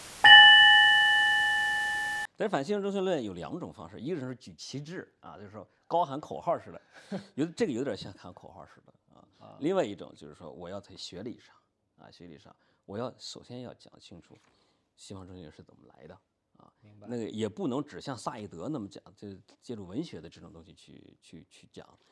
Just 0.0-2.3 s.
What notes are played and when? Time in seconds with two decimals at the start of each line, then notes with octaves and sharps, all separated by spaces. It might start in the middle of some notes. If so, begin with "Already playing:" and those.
0.24 G#5 A6 A#6 F#7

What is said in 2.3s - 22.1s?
但是反西方中心论有两种方式，一个是举旗帜啊，就是说高喊口号似的，有这个有点像喊口号似的啊。另外一种就是说我要在学理上。啊，学历上，我要首先要讲清楚西方哲学是怎么来的啊，明白？那个也不能只像萨义德那么讲，就借助文学的这种东西去去去讲。